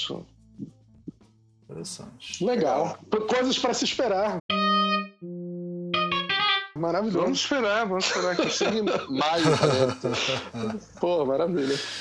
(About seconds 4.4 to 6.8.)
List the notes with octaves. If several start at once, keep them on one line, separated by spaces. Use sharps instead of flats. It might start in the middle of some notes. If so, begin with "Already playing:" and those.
G3 D#5
F3
D#5
C#5
G4
G#4
G4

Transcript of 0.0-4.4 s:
Interessante. Legal. Coisas para se esperar.